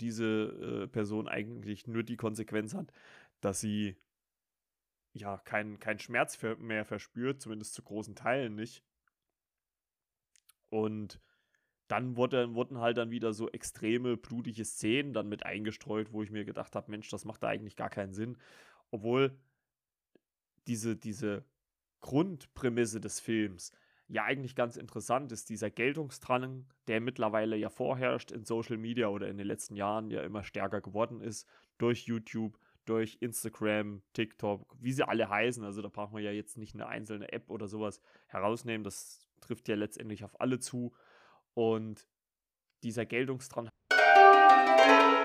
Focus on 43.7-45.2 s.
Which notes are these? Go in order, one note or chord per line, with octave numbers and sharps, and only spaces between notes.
F#5
D#4 F5 G5
G4
D#4
C4
E4
A#4 C5
C#4
A4 B4
C#4 A#4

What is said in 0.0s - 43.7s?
diese äh, Person eigentlich nur die Konsequenz hat, dass sie ja keinen kein Schmerz mehr verspürt, zumindest zu großen Teilen nicht. Und dann wurde, wurden halt dann wieder so extreme blutige Szenen dann mit eingestreut, wo ich mir gedacht habe, Mensch, das macht da eigentlich gar keinen Sinn. Obwohl diese, diese Grundprämisse des Films ja eigentlich ganz interessant ist, dieser Geltungsdrang, der mittlerweile ja vorherrscht in Social Media oder in den letzten Jahren ja immer stärker geworden ist, durch YouTube, durch Instagram, TikTok, wie sie alle heißen. Also da braucht man ja jetzt nicht eine einzelne App oder sowas herausnehmen. Das trifft ja letztendlich auf alle zu. Und dieser Geltungsdrang